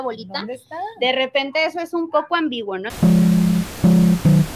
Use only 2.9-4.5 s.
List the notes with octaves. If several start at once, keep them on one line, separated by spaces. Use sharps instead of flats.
F3 G#3
F3 G#3
D#3 F#3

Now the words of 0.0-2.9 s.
bolita ¿dónde está? de repente eso es un poco ambiguo, ¿no?